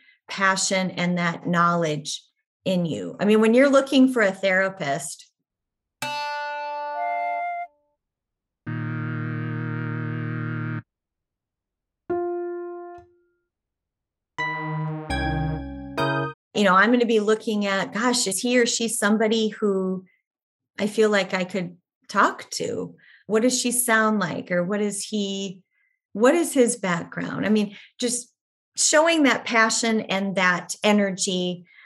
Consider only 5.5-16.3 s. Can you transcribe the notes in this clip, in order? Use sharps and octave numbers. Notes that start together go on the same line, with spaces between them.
D4
F5
A#2 D#3
F4
D#3 B5 B6
C2 C#4 G5 G#6
C#3 C#4 E4 A#4 D#6 G6